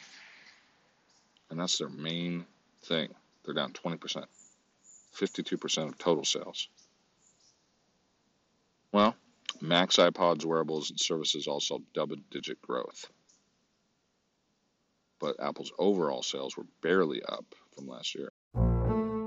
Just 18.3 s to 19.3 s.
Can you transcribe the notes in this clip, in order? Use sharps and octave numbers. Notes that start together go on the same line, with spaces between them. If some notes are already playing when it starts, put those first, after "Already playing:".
A#1
A3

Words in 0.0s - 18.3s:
And that's their main thing. They're down 20%. 52% of total sales. Well, Macs, iPods, wearables, and services all saw double digit growth. But Apple's overall sales were barely up from last year.